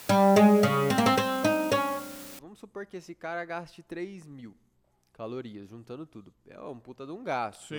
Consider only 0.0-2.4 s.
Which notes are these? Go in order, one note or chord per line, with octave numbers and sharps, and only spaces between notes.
G3
G#3
C#3
C4
A#3
C4
C4
D#4
C#4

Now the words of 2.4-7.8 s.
Vamos supor que esse cara gaste 3 mil calorias, juntando tudo. É um puta de um gasto, né?